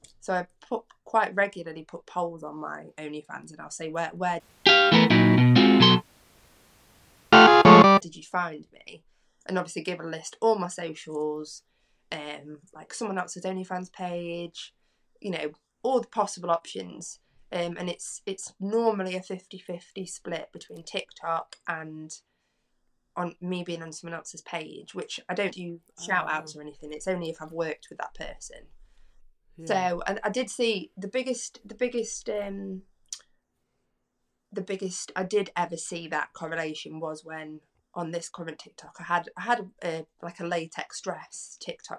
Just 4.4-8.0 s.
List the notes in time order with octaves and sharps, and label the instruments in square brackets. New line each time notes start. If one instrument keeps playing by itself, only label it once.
[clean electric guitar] G4 F5
E3 A3 B3 A#4
A#2 F#3 D#4 E4
B2
G#3 C4 F4 F#4
B2 F#3 A4 C6
[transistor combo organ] A3 F4 G4 F#5 F6
F4 G#4
F3 G#3 A3 C#5
G3 D5